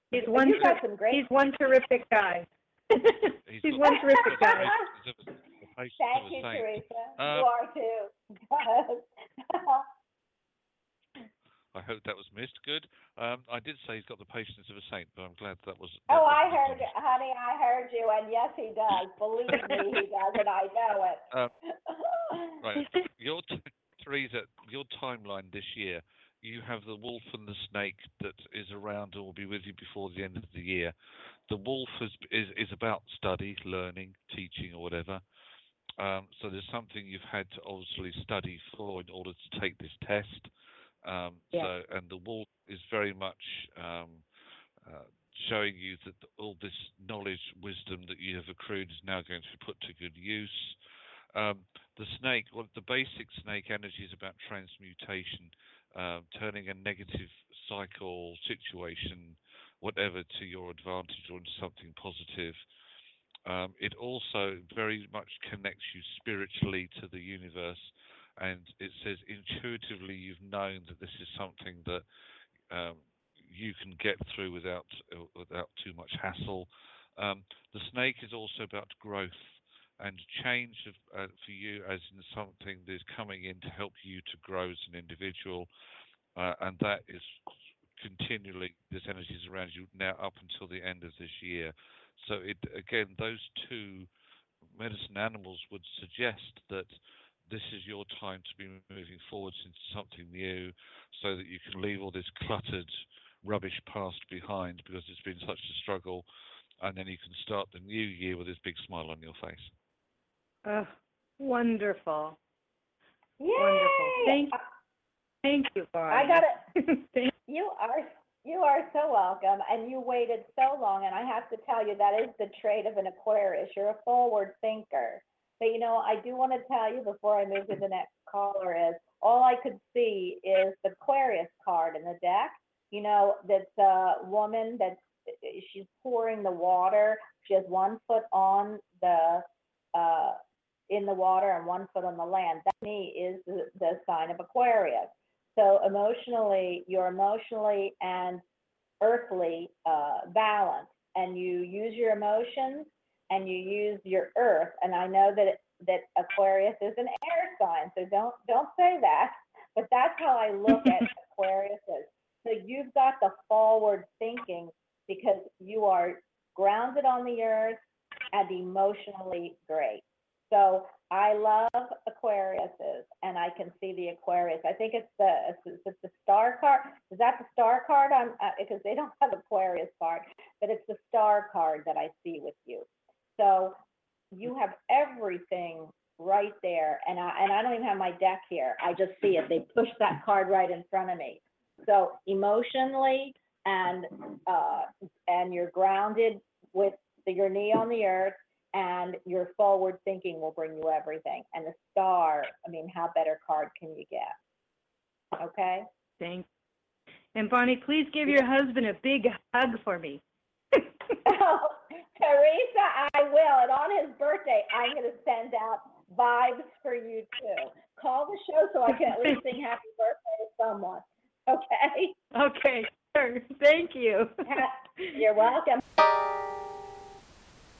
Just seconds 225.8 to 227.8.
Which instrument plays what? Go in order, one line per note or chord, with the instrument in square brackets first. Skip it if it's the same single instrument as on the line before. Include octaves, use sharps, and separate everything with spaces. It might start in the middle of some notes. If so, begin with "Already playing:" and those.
[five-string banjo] G4 G#4 A#4 D5 D#5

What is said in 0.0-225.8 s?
He's one. you got ter- some great. he's one terrific guy. He's he's one terrific guy. the patience of a- the patience Thank you. Teresa. Uh, you are too. I hope that was missed. Good. Um, I did say he's got the patience of a saint, but I'm glad that was. oh, that I heard, acknowledged. honey, I heard you, and yes, he does. Believe me, he does, and I know it. Um, Right. Your t- Teresa, your timeline this year. You have the wolf and the snake that is around and will be with you before the end of the year. The wolf is is, is about study, learning, teaching, or whatever. Um, so there's something you've had to obviously study for in order to take this test. Um, Yeah. So and the wolf is very much um, uh, showing you that all this knowledge, wisdom that you have accrued is now going to be put to good use. Um, the snake, well, the basic snake energy is about transmutation, um, turning a negative cycle situation, whatever, to your advantage or into something positive. Um, it also very much connects you spiritually to the universe, and it says intuitively you've known that this is something that um, you can get through without without too much hassle. Um, the snake is also about growth and change of, uh, for you as in something that is coming in to help you to grow as an individual, uh, and that is continually this energy is around you now up until the end of this year. So it again, those two medicine animals would suggest that this is your time to be moving forwards into something new, so that you can leave all this cluttered rubbish past behind because it's been such a struggle, and then you can start the new year with this big smile on your face. Oh, wonderful. Yay! Wonderful. Thank you. Thank you, Bonnie. I got it. Thank- You are you are so welcome, and you waited so long. And I have to tell you, that is the trait of an Aquarius. You're a forward thinker. But you know, I do want to tell you before I move to the next caller is all I could see is the Aquarius card in the deck. You know, that's a woman that's she's pouring the water. She has one foot on the uh, in the water and one foot on the land. That to me is the, the sign of Aquarius. So emotionally, you're emotionally and earthly uh, balanced, and you use your emotions and you use your earth. And I know that that Aquarius is an air sign, so don't don't say that. But that's how I look at Aquarius. Is. So you've got the forward thinking because you are grounded on the earth and emotionally great. So I love Aquariuses, and I can see the Aquarius. I think it's the is it the star card. Is that the star card? On uh, because they don't have Aquarius card, but it's the star card that I see with you. So you have everything right there, and I and I don't even have my deck here. I just see it. They push that card right in front of me. So emotionally and uh, and you're grounded with your knee on the earth and your forward thinking will bring you everything. And the star, I mean, how better card can you get? Okay? Thank And Bonnie, please give your husband a big hug for me. Oh, Teresa, I will. And on his birthday, I'm going to send out vibes for you too. Call the show so I can at least sing happy birthday to someone. Okay? okay, sure. Thank you. You're welcome.